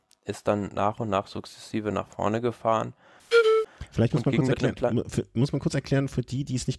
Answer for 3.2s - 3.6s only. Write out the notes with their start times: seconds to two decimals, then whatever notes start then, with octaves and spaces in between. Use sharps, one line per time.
3.32 A#4
3.43 A4